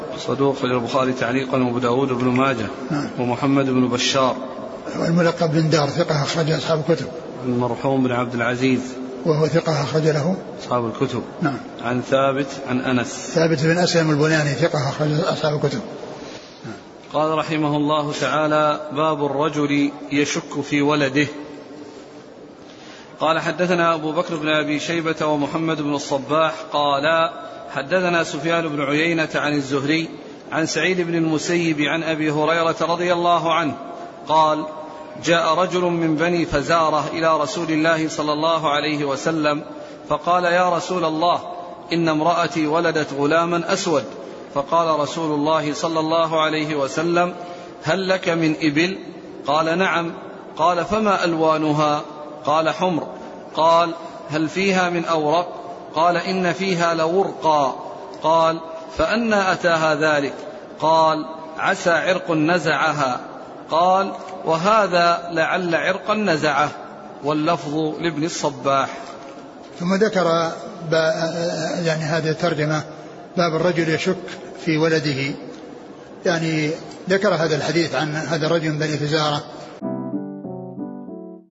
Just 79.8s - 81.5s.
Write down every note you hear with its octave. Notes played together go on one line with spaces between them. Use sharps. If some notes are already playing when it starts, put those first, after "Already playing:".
C3 G3 B3 E4
D3 G3 D4
C3 F#3 C4
D3 G3 B3 D4
F#3 A3 E4